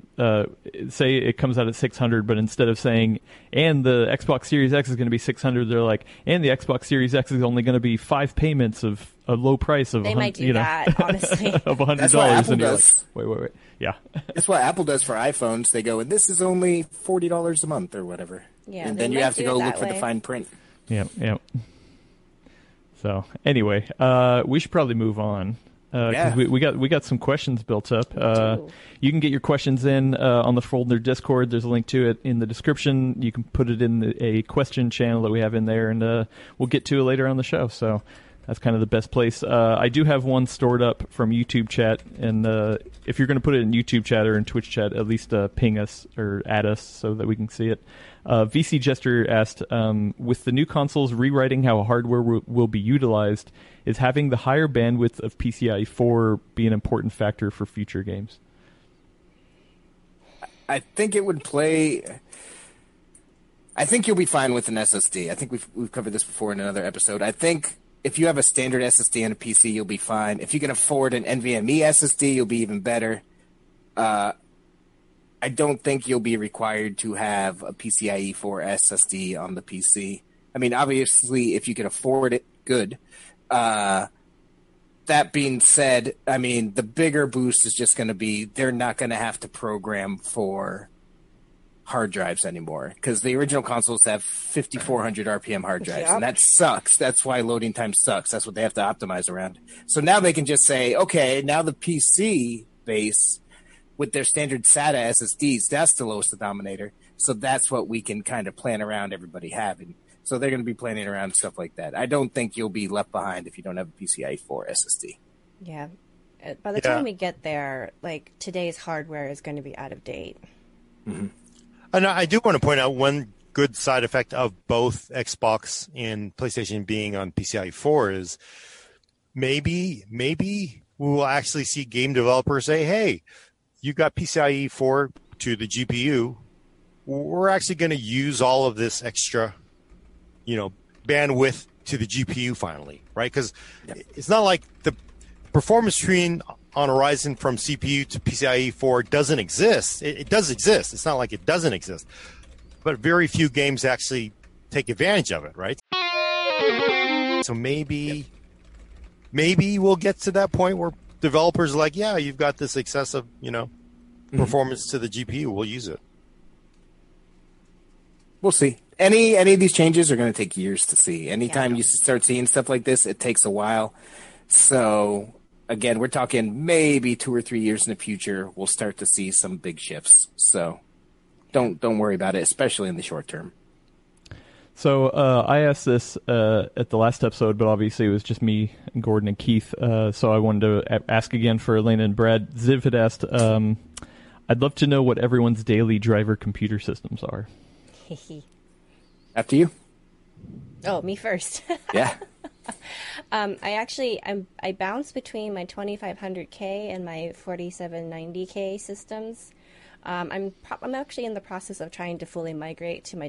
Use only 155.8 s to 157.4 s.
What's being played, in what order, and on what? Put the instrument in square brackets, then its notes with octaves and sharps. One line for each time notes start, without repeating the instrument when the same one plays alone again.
[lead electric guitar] F#4
F4
[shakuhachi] D#5
C#5
[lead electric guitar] D#4 [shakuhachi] C5
[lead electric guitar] C#4 [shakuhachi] A4
[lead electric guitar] A#3 [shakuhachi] F#4
[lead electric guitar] C#4 [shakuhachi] A#4
[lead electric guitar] C4 [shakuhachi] F#4
[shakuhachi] D#4
F4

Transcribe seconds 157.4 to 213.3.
So maybe, yep. maybe we'll get to that point where developers are like, yeah, you've got this excessive, you know, mm-hmm. performance to the GPU. We'll use it. We'll see. Any any of these changes are going to take years to see. Anytime yeah. you start seeing stuff like this, it takes a while. So again, we're talking maybe two or three years in the future, we'll start to see some big shifts. So don't don't worry about it, especially in the short term. So uh, I asked this uh, at the last episode, but obviously it was just me, and Gordon, and Keith. Uh, so I wanted to ask again for Alaina and Brad. Ziv had asked, um, "I'd love to know what everyone's daily driver computer systems are." After you. Oh, me first. yeah. Um, I actually I'm, I bounce between my 2500K and my 4790K systems. Um, I'm pro- I'm actually in the process of trying to fully migrate to my